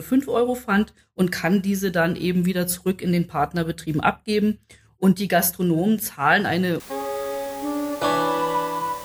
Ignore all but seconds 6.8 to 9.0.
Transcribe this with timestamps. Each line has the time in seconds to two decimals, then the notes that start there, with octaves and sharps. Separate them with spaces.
6.90 C#4 G#4
7.62 D4
8.02 E3 D4 B4 C#5 B5